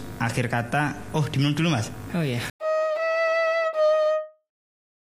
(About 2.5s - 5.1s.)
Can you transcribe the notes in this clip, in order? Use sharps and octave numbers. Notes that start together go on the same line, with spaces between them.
D#5
E5
D#5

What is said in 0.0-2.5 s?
akhir kata, oh diminum dulu mas. Oh iya.